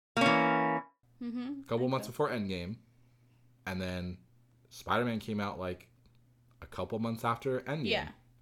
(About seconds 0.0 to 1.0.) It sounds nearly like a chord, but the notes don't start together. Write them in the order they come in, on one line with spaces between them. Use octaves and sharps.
A#3 C#4 E3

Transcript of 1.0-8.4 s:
Mm-hmm. a couple months before Endgame, and then Spider Man came out like a couple months after Endgame. Yeah.